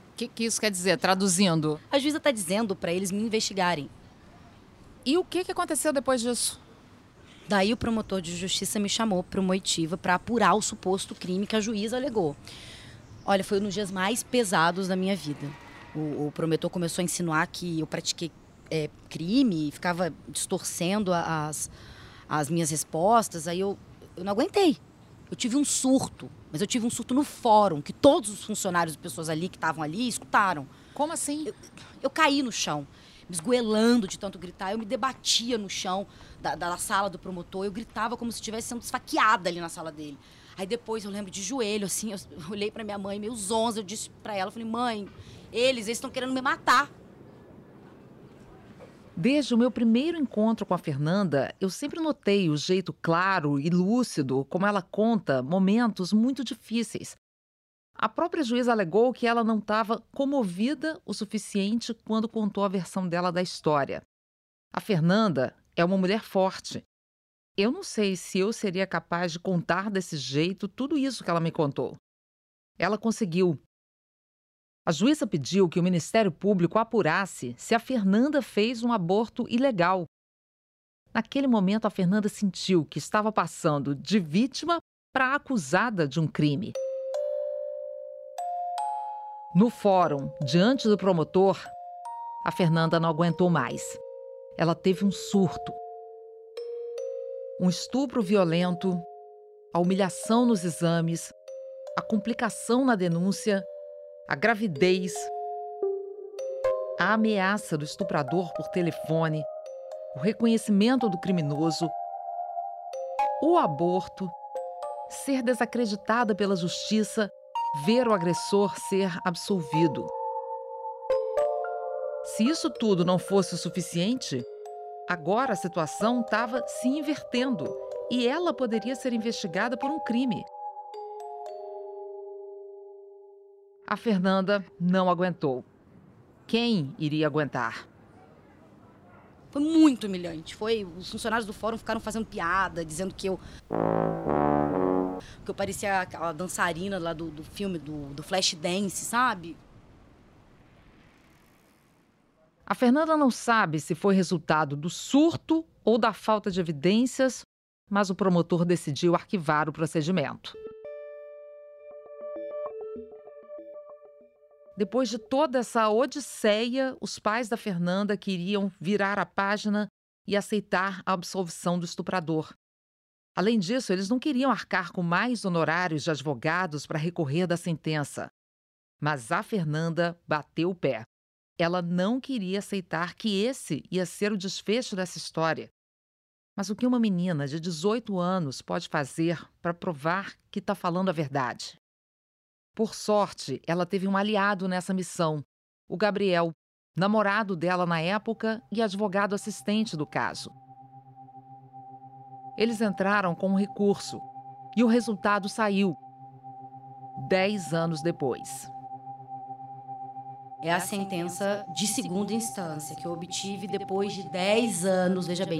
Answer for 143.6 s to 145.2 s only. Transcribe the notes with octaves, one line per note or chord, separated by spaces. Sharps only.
A1
D2
F#2